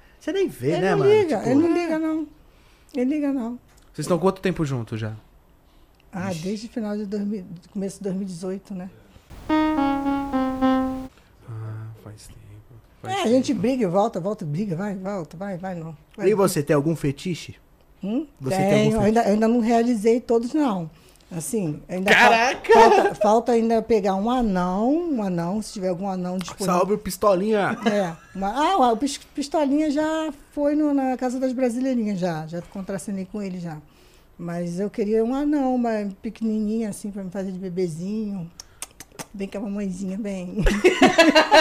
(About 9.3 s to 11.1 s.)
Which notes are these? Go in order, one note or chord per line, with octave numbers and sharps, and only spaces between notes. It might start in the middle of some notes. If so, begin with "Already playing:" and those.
D#4
C#4
C#4
C4
C4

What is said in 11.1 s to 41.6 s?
Ah, faz tempo. É, Faz a gente briga e volta, volta, briga, vai, volta, vai, vai, não. Vai, E você tem algum fetiche? Hum? Você tem Tenho, algum eu ainda, eu ainda não realizei todos, não. Assim, ainda fa- Caraca! Falta, falta ainda pegar um anão, um anão, se tiver algum anão disponível. Salve o pistolinha! É, uma- ah, o pis- Pistolinha já foi no- na Casa das Brasileirinhas, já. Já contracenei com ele já. Mas eu queria um anão, uma pequenininha assim, pra me fazer de bebezinho. Bem com a mamãezinha, bem.